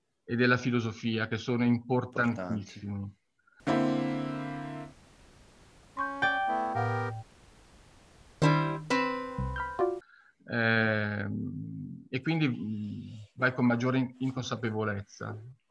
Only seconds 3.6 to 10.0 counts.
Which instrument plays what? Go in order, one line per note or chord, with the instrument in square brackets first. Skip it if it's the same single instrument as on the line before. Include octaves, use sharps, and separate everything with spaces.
[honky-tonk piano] D3 A#3 C4 E4
[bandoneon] C#4 [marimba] C6 C#6 G6
[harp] D5 G5
[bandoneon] A3 B3 E4
[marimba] A2 F5 F#5 [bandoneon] B3 G4 A#4
[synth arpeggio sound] D#3 D4 [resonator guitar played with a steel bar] G3 E4 C5
[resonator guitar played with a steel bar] C4 B4
[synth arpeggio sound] C2
B5 F6 G6
F4 F#4 D5